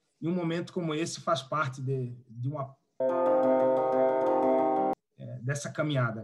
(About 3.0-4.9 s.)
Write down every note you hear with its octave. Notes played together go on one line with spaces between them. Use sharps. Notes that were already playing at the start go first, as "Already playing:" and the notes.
Already playing: C3
F3
D#3
C3
C3
D#3
C3
D#3
F3
D#3
C3
D#3
G3